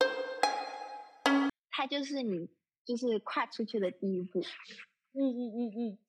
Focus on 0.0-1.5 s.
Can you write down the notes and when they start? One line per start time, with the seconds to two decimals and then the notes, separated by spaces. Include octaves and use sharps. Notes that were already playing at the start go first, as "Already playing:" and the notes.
0.01 C5
0.43 G#5
1.26 C#4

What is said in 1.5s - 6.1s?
它就是你就是跨出去的第一步。嗯嗯嗯嗯。